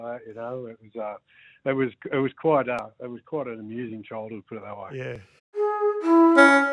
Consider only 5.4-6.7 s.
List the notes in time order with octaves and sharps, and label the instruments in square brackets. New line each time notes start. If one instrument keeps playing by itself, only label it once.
[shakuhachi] G#4
E4
[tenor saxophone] C#4